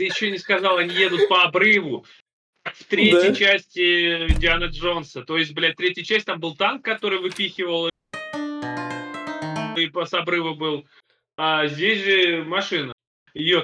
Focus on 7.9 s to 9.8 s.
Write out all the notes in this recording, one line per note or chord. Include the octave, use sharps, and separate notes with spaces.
D#5
D4
B2
F4
C5
E5
D#4
D#3
A3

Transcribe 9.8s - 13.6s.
и с обрыва был. А здесь же машина. Ее